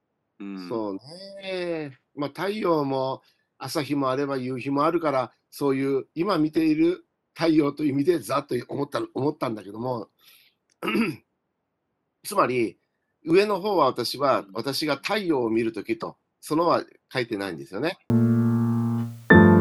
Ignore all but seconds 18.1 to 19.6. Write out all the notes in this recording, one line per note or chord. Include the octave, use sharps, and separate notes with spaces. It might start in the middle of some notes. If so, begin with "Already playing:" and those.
Already playing: A#2 A3
G2 F3 A3 A6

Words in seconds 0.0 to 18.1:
うんそうね。まあ太陽も朝日もあれば夕日もあるから、そういう今見ている太陽という意味でざっと思った思ったんだけども、つまり上の方は私は私が太陽を見るときと、そのは書いてないんですよね。